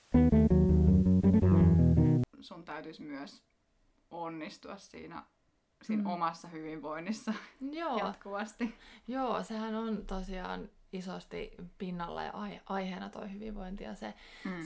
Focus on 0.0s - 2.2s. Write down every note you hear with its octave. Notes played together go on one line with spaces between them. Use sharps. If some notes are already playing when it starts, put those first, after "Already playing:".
D#2 B3
D#2 A3
D#2 F#3
D#2
F#2
F#2
F#2 G3
A3
F#2 F#3
E3
E2
B2
B2 D#3